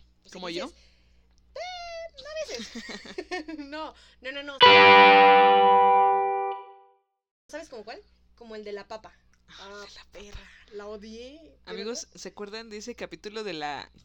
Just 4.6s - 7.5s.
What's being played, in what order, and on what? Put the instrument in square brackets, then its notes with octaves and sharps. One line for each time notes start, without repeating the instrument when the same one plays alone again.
[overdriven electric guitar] G4 B4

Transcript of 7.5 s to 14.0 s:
¿Sabes como cuál? Como el de la papa. Ah, la perra. La odié. ¿De Amigos? ¿se acuerdan de ese capítulo de la...